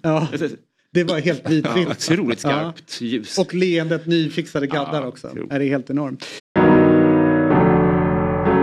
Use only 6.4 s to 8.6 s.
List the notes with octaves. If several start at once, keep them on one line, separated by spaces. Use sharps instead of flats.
G2 D#3 F#3 B3 D#4
F1 F2 D3 F#3 A3
C#3 F#3 A3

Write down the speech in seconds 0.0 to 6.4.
ja, det var helt vitvitt. Otroligt skarpt ljus. Och leendet nyfixade gaddar Ja, också. Är det är helt enormt.